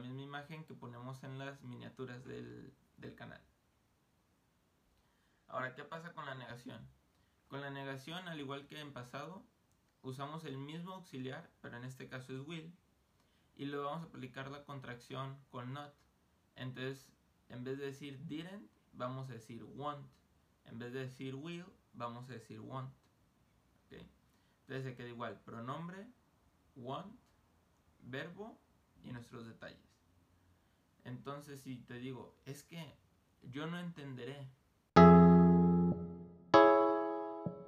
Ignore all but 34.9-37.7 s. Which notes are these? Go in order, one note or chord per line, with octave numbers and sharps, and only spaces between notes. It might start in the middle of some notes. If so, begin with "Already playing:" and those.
F2 G#4 E5
E4 G#4 C#5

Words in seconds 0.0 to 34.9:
misma imagen que ponemos en las miniaturas del, canal. Ahora, ¿qué pasa con la negación? Con la negación, al igual que en pasado, usamos el mismo auxiliar, pero en este caso es will, y le vamos a aplicar la contracción con not. Entonces, en vez de decir didn't, vamos a decir want. En vez de decir will, vamos a decir want. Entonces se queda igual, pronombre, want, verbo y nuestros detalles. Entonces, si te digo, es que yo no entenderé,